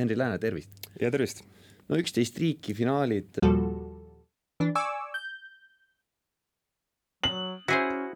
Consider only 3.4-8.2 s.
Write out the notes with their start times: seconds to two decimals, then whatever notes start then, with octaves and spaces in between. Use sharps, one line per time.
3.42 D#2 A#2 F3 G3 F#4 A4
4.60 E3 D4
4.75 D5 G#5 C#6 D6 E6
5.14 G6
7.24 F#3 F#7
7.68 C#4 E4 F#4 G#4 C5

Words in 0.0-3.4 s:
Henri Lääne, tervist. ja tervist no üksteist riiki, finaalid